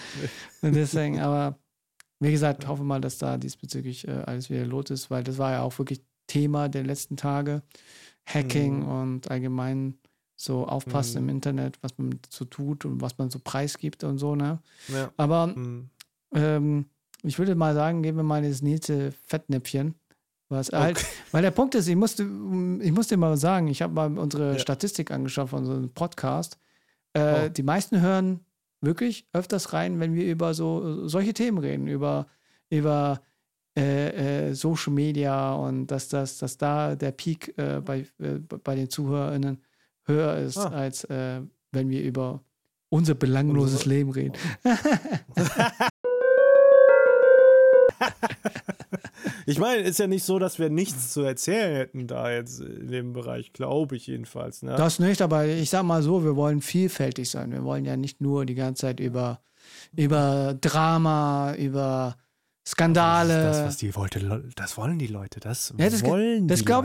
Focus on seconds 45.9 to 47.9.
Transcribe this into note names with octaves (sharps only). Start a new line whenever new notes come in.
B4
C5
C#5
C#5
C5
A#4
B4
C5
C5
B4